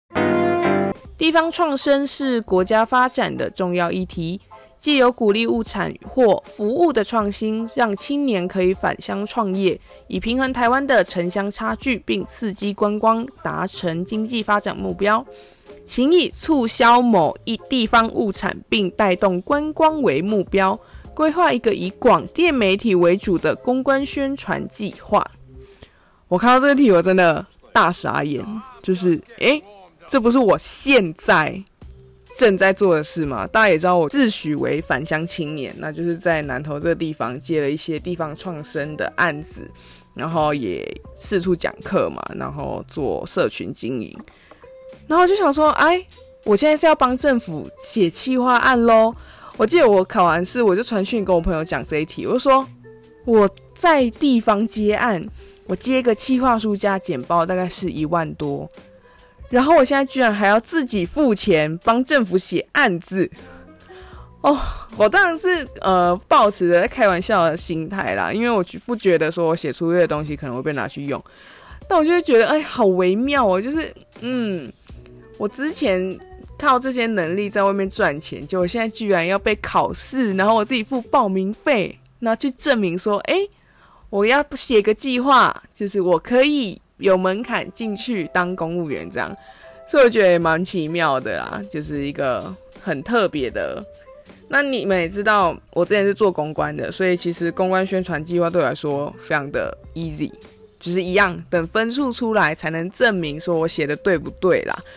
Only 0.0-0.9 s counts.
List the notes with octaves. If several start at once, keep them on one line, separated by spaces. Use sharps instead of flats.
G2 D#3 G#3 B3 D#4 F4
G2 D3 G3 C4 E4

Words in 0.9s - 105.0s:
地方创生是国家发展的重要议题，借由鼓励物产或服务的创新，让青年可以返乡创业，以平衡台湾的城乡差距，并刺激观光，达成经济发展目标。请以促销某一地方物产并带动观光为目标，规划一个以广电媒体为主的公关宣传计划。我看到这个题，我真的。大傻眼，就是诶、这不是我现在正在做的事吗？大家也知道，我自诩为返乡青年，那就是在南投这个地方接了一些地方创生的案子，然后也四处讲课嘛，然后做社群经营，然后就想说，哎，我现在是要帮政府写企划案喽。我记得我考完试，我就传讯跟我朋友讲这一题，我就说我在地方接案。我接一个企划书加简报，大概是一万多，然后我现在居然还要自己付钱帮政府写案子，哦，我当然是呃抱持着开玩笑的心态啦，因为我不觉得说我写出这个东西可能会被拿去用，但我就会觉得哎，好微妙哦，就是嗯，我之前靠这些能力在外面赚钱，结果现在居然要被考试，然后我自己付报名费，然后去证明说，哎。我要写个计划，就是我可以有门槛进去当公务员这样，所以我觉得也蛮奇妙的啦，就是一个很特别的。那你们也知道，我之前是做公关的，所以其实公关宣传计划对我来说非常的 easy，就是一样，等分数出来才能证明说我写的对不对啦。